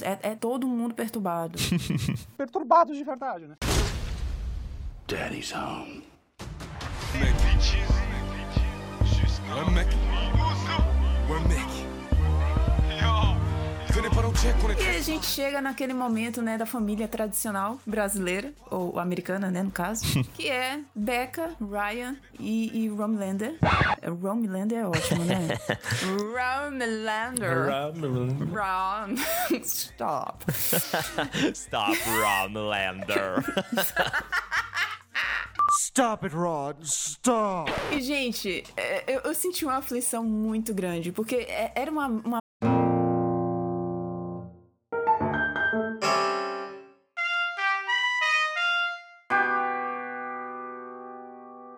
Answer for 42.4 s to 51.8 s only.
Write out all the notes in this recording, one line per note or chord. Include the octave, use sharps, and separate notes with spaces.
F2 A#2
A#4
A5
D2
G6
G6
A3
G3 C4 C#4 A4 C#5 E5
F5
G4
B5
D#5
F5
B2 G4